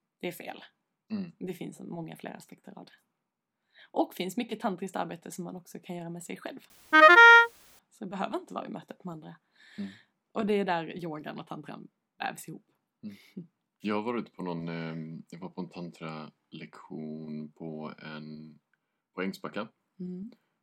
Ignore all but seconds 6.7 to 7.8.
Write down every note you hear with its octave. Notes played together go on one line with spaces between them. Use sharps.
D#4
D#5
F4
A#4